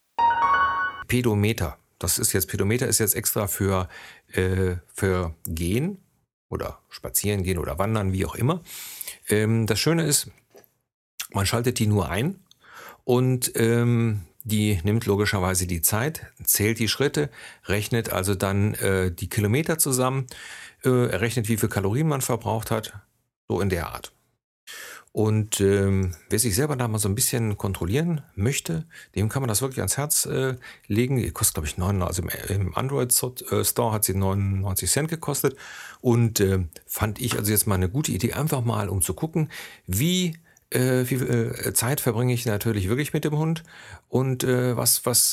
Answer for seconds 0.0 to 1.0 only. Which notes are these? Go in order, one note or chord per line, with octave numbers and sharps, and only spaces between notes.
A#5
F#6
C#6
F#6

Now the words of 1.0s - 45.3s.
Pedometer. Das ist jetzt, Pedometer ist jetzt extra für, äh, für Gehen oder Spazieren gehen oder Wandern, wie auch immer. Ähm, das Schöne ist, man schaltet die nur ein und ähm, die nimmt logischerweise die Zeit, zählt die Schritte, rechnet also dann äh, die Kilometer zusammen, äh, errechnet, wie viel Kalorien man verbraucht hat, so in der Art. Und ähm, wer sich selber da mal so ein bisschen kontrollieren möchte, dem kann man das wirklich ans Herz äh, legen. Die kostet, glaube ich, 9, also im, im Android äh, Store hat sie 99 Cent gekostet. Und äh, fand ich also jetzt mal eine gute Idee, einfach mal um zu gucken, wie äh, viel äh, Zeit verbringe ich natürlich wirklich mit dem Hund und äh, was, was